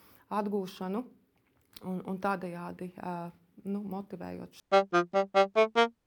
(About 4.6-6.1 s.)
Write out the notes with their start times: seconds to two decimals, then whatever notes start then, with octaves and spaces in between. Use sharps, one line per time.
4.73 G3
4.94 F3
5.14 G3
5.35 G3
5.56 A3
5.77 A#3